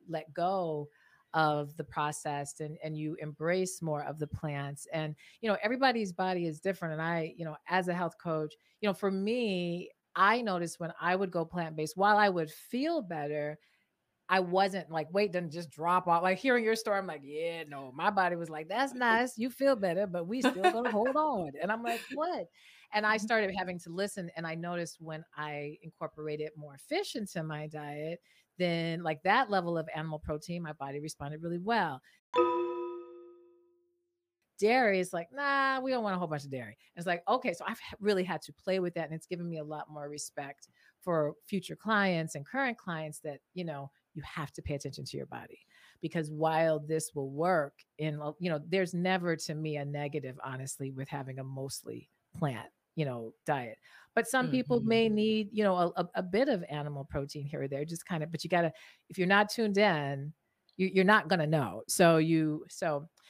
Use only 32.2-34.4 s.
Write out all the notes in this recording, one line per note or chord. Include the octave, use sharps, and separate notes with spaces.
F4 B4 B5